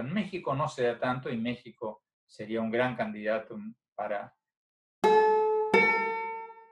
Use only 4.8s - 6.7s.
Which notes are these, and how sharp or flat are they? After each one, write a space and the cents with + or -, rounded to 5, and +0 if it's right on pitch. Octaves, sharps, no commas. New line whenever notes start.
A4 -30
A4 +40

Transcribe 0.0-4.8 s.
En México no se da tanto y México sería un gran candidato para